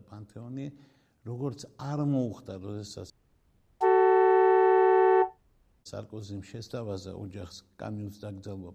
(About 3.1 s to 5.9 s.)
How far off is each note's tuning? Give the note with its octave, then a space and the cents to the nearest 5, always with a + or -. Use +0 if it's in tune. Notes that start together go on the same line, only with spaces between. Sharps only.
F#4 +30 A4 +10